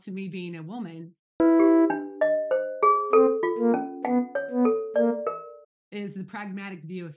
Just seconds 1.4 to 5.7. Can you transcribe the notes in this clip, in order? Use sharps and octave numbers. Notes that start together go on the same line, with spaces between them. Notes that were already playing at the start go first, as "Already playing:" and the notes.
Already playing: E4 B4
G4
D4
D#5
C5
G#4
C4 A4
F4
A#3
C#4
B3 F#5
C#5
B3
A4
A#3 D5
A#4